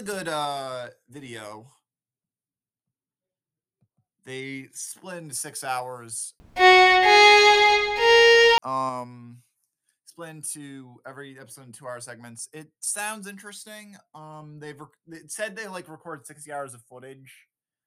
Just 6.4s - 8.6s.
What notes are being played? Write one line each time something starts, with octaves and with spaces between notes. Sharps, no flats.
F#4
G#4
A#4